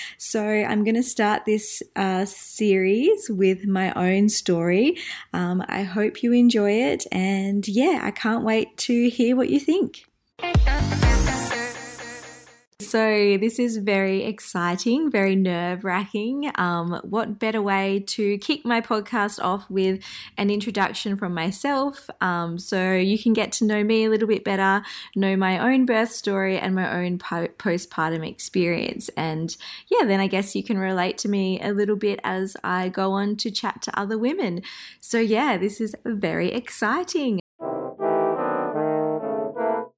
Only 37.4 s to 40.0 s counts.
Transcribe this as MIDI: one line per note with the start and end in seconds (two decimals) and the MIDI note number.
37.61 37.87 35
37.61 37.87 48
37.61 37.87 51
37.61 37.87 60
37.61 37.87 64
37.61 37.87 67
38.00 38.33 51
38.00 38.33 52
38.00 38.33 57
38.00 38.33 67
38.36 38.68 38
38.36 38.68 51
38.36 38.68 54
38.36 38.68 59
38.36 38.68 60
38.36 38.68 62
38.73 39.17 51
38.73 39.17 57
39.19 39.48 32
39.19 39.48 49
39.19 39.48 57
39.55 39.79 48
39.55 39.79 57
39.55 39.79 58
39.55 39.79 64
39.55 39.79 71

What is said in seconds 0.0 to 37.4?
So I'm going to start this uh, series with my own story. Um, I hope you enjoy it. And yeah, I can't wait to hear what you think. Thank you. So, this is very exciting, very nerve wracking. Um, what better way to kick my podcast off with an introduction from myself? Um, so, you can get to know me a little bit better, know my own birth story and my own po- postpartum experience. And yeah, then I guess you can relate to me a little bit as I go on to chat to other women. So, yeah, this is very exciting.